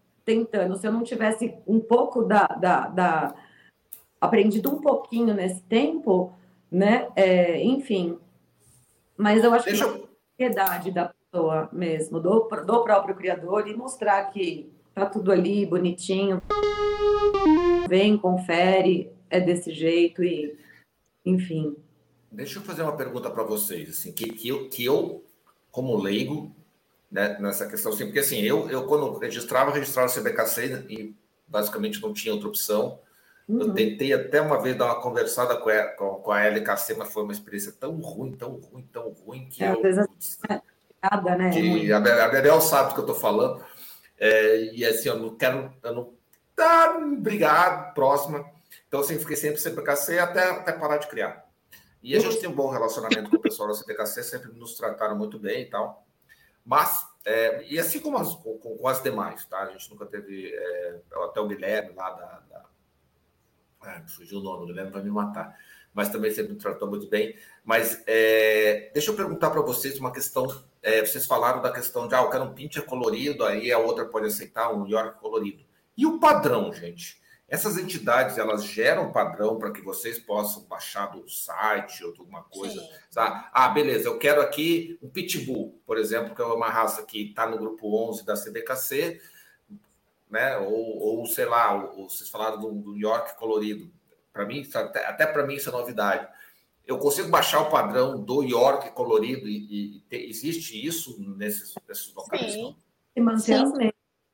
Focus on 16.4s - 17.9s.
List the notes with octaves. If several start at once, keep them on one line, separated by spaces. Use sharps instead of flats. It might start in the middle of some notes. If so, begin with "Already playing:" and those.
G#4
G#4
G4
D#4
F4